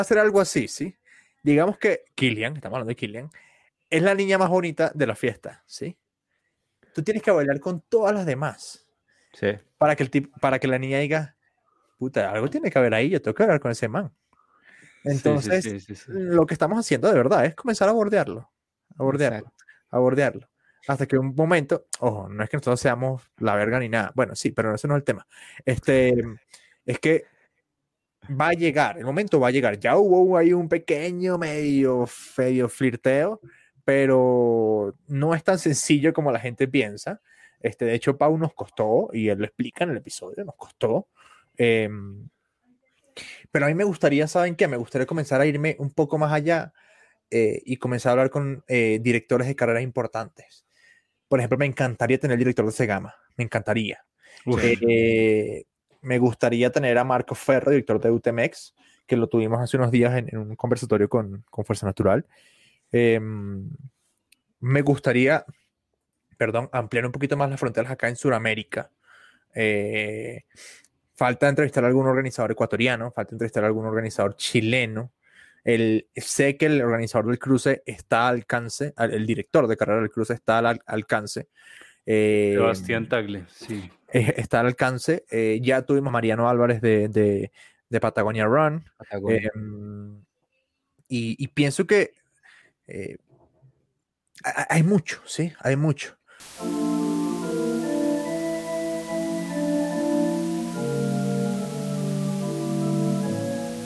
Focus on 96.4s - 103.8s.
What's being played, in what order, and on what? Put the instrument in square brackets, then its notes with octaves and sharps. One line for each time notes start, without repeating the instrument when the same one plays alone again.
[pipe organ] F3 A3 A#3 D4 F4 A4
G4
E3 A3 A#3 E4 A#4
D4 D5
E3 A3 E4 E5
E4 E5
F3 A3 C#4 E4 E5
D4 D5
F3 A#3 D4 E4 D5
C#3 G3 A#3 C#4 A#4
A#3 A#4
D3 G3 A3 C#4 A4
G4
D3 G3 A#3 E4 G4
A3 A4
A2 E3 A#3 C#4 C#5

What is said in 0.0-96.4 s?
ser algo así, ¿sí? Digamos que Killian, estamos hablando de Killian, es la niña más bonita de la fiesta, ¿sí? Tú tienes que bailar con todas las demás. Sí. Para que, el para que la niña diga, puta, algo tiene que haber ahí, yo tengo que hablar con ese man. Entonces, lo que estamos haciendo de verdad es comenzar a bordearlo, a bordearlo, a bordearlo. Hasta que un momento, ojo, no es que nosotros seamos la verga ni nada. Bueno, sí, pero ese no es el tema. Este, es que va a llegar, el momento va a llegar. Ya hubo ahí un pequeño medio feo flirteo, pero no es tan sencillo como la gente piensa. Este, de hecho, Pau nos costó, y él lo explica en el episodio, nos costó Em, pero a mí me gustaría, ¿saben qué? Me gustaría comenzar a irme un poco más allá eh, y comenzar a hablar con eh, directores de carreras importantes. Por ejemplo, me encantaría tener el director de Segama, me encantaría. Eh, me gustaría tener a Marco Ferro, director de UTMX, que lo tuvimos hace unos días en, un conversatorio con, con Fuerza Natural. Em, me gustaría, perdón, ampliar un poquito más las fronteras acá en Sudamérica. Falta entrevistar a algún organizador ecuatoriano, falta entrevistar a algún organizador chileno. El, sé que el organizador del cruce está al alcance, el director de carrera del cruce está al alcance. Eh, Sebastián Tagle, sí. Eh, está al alcance. Eh, ya tuvimos Mariano Álvarez de, de, Patagonia Run. Y, y, pienso que hay mucho, sí, hay mucho.